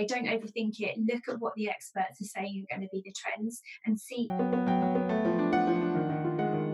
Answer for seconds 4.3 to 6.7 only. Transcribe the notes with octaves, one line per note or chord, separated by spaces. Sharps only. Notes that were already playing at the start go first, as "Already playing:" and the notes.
Already playing: F#3 G5
B3
B3
F#3 G5
F#3
B3
A3
F3
D4
F3 F#5
F3
D4
D#3
D#3
F4
G#3 F#5
D#3